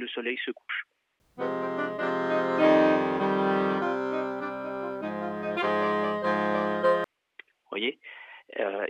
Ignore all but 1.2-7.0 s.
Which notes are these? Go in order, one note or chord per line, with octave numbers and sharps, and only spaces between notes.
C3 F3 G#3 B3
C4
D4
C3 F3 G#3 D4
D#4
F2 D#3 G3 D#4
F2 D#3 G3
C3 G3 F4
D#4
C3 G3 D4
D#4
F4
G#2 F3 G#3 D#4
F4
D#4
F4
G#2 F3 G#3 G4
D5
D5
G#2 F3 G#3 C5
D5
F3 G#3 C5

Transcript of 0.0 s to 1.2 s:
le soleil se couche.